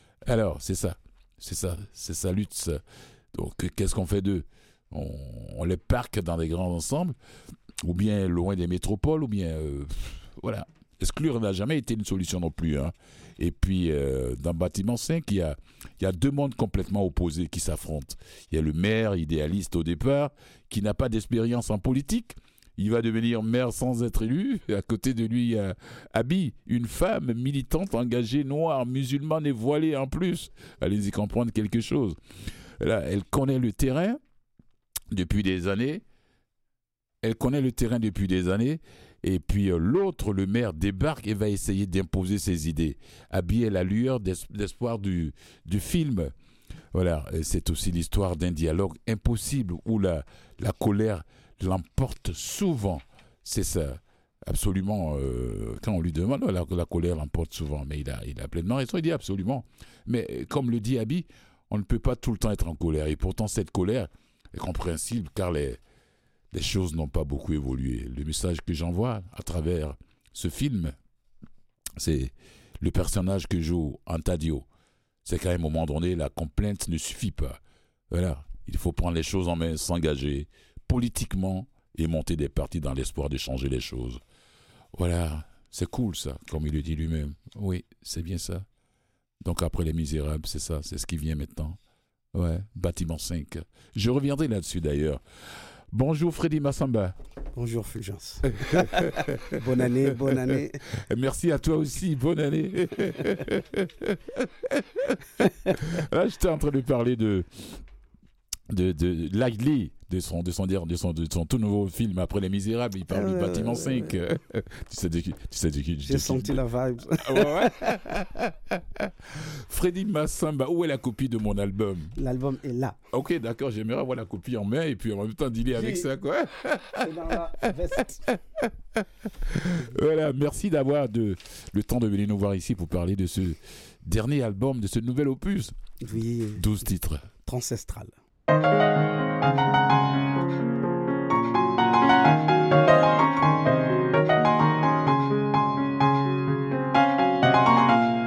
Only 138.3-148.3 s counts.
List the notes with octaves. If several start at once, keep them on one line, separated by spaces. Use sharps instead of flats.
D#3 C5 D#5
C#5 F5
G#3
D#5 F#5
D#3
C4
C#3 F5 G#5
F#5 A#5
G#3
F#5 A#5
C#3 G#5 C6
C#4
F3
A#3
F3
C#4
A#2 A#5 C#6
F#3 G#5 C6
A#2 F#5 A#5
G#5 C6
C#4
F#5 A#5
D#3 F5 G#5
F#3 F5 G#5
D#3 C#5 F5
C5 D#5
C4
G#5 C6
C#4 A#5 C#6
C#6
D#3 G#5 C6
C3 C5 D#5
F#3
D#3 A#4 C#5
D#5 F#5
A#3
G#5 C6
D#3 A#5 C#6
C#4 G#5 C6
C#3 G#5 C6
G#3
C#3 G#5 C6
C#4
C#3 G#5 C6
F#3
C#3
C4
C#4 F5 G#5
F#3 F5 G#5
C3 D#5 F#5
G#5 C6
A#3 A#5 C#6
G#5 C6
A#2 F5 G#5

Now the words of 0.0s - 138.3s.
Alors c'est ça, c'est ça, c'est sa lutte. Donc qu'est-ce qu'on fait d'eux? On, on, les parque dans des grands ensembles, ou bien loin des métropoles, ou bien euh, voilà. Exclure n'a jamais été une solution non plus. Hein. Et puis, euh, dans Bâtiment 5, il y, a, deux mondes complètement opposés qui s'affrontent. Il y a le maire idéaliste au départ, qui n'a pas d'expérience en politique. Il va devenir maire sans être élu. À côté de lui, il y a Abby, une femme militante engagée, noire, musulmane et voilée en plus. Allez-y comprendre quelque chose. Là, elle connaît le terrain depuis des années. elle connaît le terrain depuis des années. Et puis euh, l'autre, le maire, débarque et va essayer d'imposer ses idées, habillé à la lueur d'es- d'espoir du, du film. Voilà, c'est aussi l'histoire d'un dialogue impossible où la, la colère l'emporte souvent. C'est ça, absolument. euh, quand on lui demande, la, la colère l'emporte souvent, mais il a, il a pleinement raison, il dit absolument. Mais euh, comme le dit Abby, on ne peut pas tout le temps être en colère. Et pourtant, cette colère est compréhensible car les, les choses n'ont pas beaucoup évolué. Le message que j'envoie à travers ce film, c'est le personnage que joue Antadio. C'est qu'à un moment donné, la complainte ne suffit pas. Voilà, il faut prendre les choses en main, s'engager politiquement et monter des partis dans l'espoir de changer les choses. Voilà, c'est cool ça, comme il le dit lui-même. Oui, c'est bien ça. Donc après Les Misérables, c'est ça, c'est ce qui vient maintenant. Ouais, bâtiment 5. Je reviendrai là-dessus d'ailleurs. Bonjour Freddy Massamba. Bonjour Fulgence. bonne année, bonne année. Merci à toi aussi, bonne année. Là, j'étais en train de parler de de, de Lightly, de son, de, son, de, son, de son tout nouveau film après Les Misérables. Il parle du Euh, bâtiment 5. tu sais de qui tu sais de qui J'ai senti la vibe. Ah. Freddy Massamba, où est la copie de mon album? L'album est là. Ok, d'accord, j'aimerais avoir la copie en main et puis en même temps dealer avec ça, quoi. C'est dans la veste. Voilà, merci d'avoir de, le temps de venir nous voir ici pour parler de ce dernier album, de ce nouvel opus. Oui, 12 titres. transcestral.